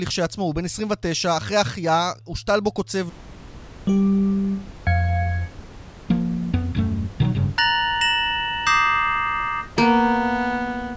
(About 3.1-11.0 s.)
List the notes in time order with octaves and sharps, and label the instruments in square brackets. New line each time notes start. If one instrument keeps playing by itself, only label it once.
[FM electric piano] G3 G4
F2 F5 G#6 C#7
[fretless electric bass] F3 A#3
F2 B3
D#1 F#2 A3
B2 D#3 E3 F#3
F1 G2 C#3
[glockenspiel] A#5 F#6 A6 A#6 F7 F#7
A#6 E7 F#7
D6 D#6 G6 A#6 C7 E7
[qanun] A#3 [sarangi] B3